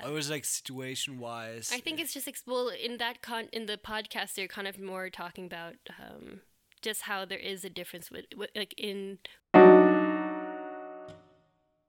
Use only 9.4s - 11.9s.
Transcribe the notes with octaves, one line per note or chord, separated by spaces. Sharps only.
F#3 D4 D#4 F#4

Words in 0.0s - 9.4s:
I was like situation wise I think it's just ex- well in that con in the podcast they're kind of more talking about um, just how there is a difference with, with like in